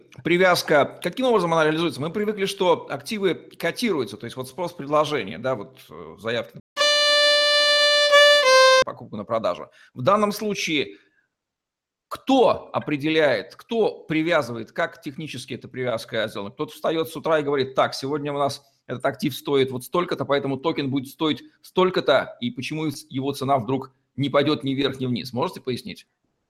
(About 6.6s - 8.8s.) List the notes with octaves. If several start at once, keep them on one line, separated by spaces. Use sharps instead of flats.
D5
D5
C5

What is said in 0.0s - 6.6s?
привязка, каким образом она реализуется? Мы привыкли, что активы котируются, то есть вот спрос предложения, да, вот э, заявки на